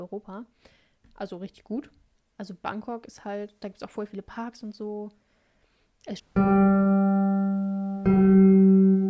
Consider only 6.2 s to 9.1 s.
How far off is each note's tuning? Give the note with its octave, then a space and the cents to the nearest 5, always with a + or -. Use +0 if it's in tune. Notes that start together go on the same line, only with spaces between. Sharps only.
G3 +0
G3 -35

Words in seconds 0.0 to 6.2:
Europa. Also richtig gut. Also Bangkok ist halt, da gibt es auch voll viele Parks und so. ist